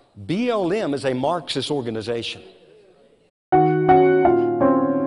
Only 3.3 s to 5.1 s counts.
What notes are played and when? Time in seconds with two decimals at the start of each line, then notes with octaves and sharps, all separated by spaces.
3.52 D#3 F#4 F#5
3.88 C#4 F#4 F#5
4.25 A#2 F4 F5
4.60 C4 C#4 C#5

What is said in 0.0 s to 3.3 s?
BLM is a Marxist organization.